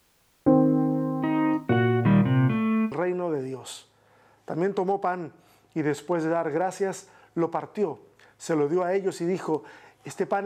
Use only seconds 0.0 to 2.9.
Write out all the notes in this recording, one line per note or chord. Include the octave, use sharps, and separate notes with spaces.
D#3 C4
D#4
A#2 F#4 F#5
D#3 G3
C3
A3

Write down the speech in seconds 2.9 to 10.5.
reino de Dios. También tomó pan y después de dar gracias, lo partió, se lo dio a ellos y dijo, este pan